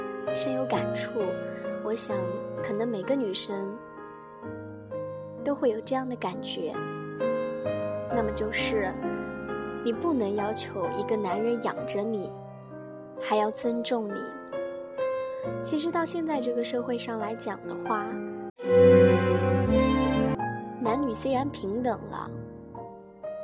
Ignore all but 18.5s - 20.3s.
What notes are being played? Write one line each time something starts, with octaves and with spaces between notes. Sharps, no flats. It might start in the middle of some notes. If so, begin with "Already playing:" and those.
G2 F#3 C4 B4
D2 D3 A3 C4 C5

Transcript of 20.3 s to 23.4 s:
男女虽然平等了，